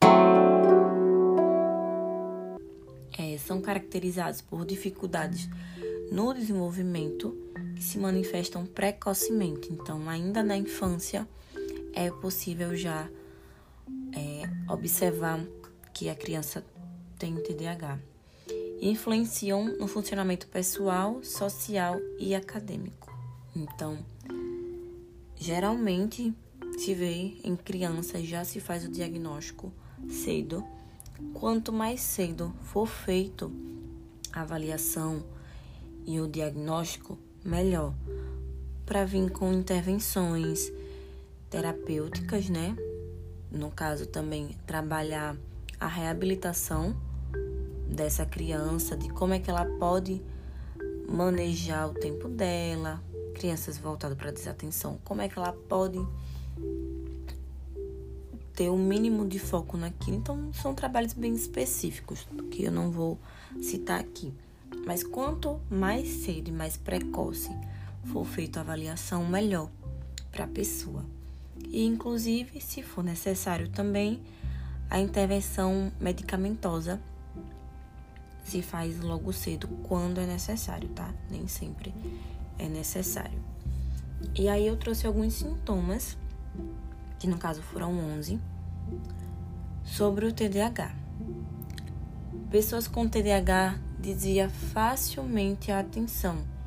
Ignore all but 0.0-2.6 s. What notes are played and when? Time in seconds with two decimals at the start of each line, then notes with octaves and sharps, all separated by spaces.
0.02 F#3 A3 C4 E4
0.35 D4
0.63 G4
0.69 F#4
1.37 E4